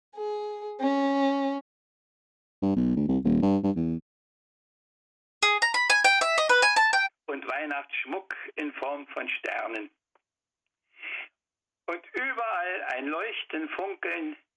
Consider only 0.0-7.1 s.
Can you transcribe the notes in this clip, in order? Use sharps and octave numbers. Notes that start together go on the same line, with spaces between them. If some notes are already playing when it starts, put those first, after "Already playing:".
G#4
C#4
G2
B1
D2
C2
D#1
G2
G2
E2
G#4
A#5
B5
G#5
G5
E5
D#5
B4
G#5
A5
G5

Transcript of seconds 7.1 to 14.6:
und Weihnachtsschmuck in Form von Sternen. Und überall ein Leuchten, Funkeln,